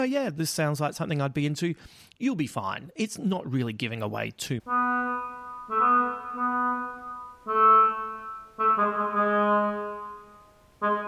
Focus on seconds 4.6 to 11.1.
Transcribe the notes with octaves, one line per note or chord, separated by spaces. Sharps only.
B3
A3
B3
B3
A3
A3
G#3
G#3
G#3
G#3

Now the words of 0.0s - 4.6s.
yeah, this sounds like something I'd be into, you'll be fine. It's not really giving away too